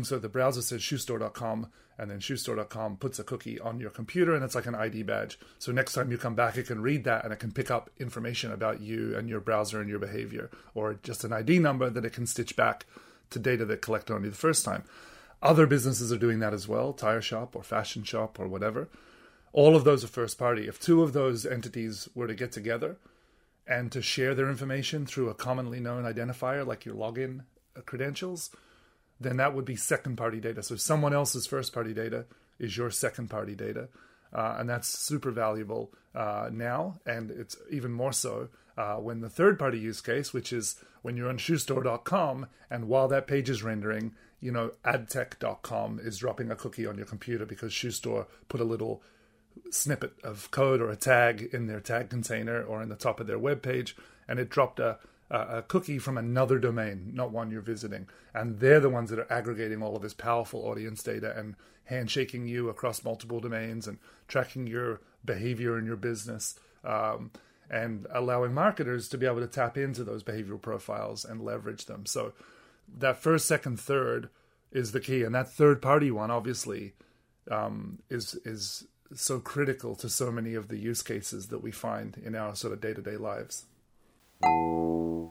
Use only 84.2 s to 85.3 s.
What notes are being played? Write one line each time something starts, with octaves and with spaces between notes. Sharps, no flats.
E2 F#5 A5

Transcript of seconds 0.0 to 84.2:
So the browser says shoestore.com, and then shoestore.com puts a cookie on your computer, and it's like an ID badge. So next time you come back, it can read that and it can pick up information about you and your browser and your behavior, or just an ID number that it can stitch back to data that collected on you the first time. Other businesses are doing that as well, tire shop or fashion shop or whatever. All of those are first party. If two of those entities were to get together and to share their information through a commonly known identifier like your login credentials, then that would be second party data. So someone else's first party data is your second party data. Uh, and that's super valuable uh, now, and it's even more so uh, when the third party use case, which is when you're on shoestore.com, and while that page is rendering, you know, adtech.com is dropping a cookie on your computer because Shoestore put a little snippet of code or a tag in their tag container or in the top of their web page, and it dropped a, a, cookie from another domain, not one you're visiting. And they're the ones that are aggregating all of this powerful audience data and handshaking you across multiple domains and tracking your behavior in your business. Um, and allowing marketers to be able to tap into those behavioral profiles and leverage them. So that first, second, third is the key, and that third party one obviously um, is is so critical to so many of the use cases that we find in our sort of day to day lives.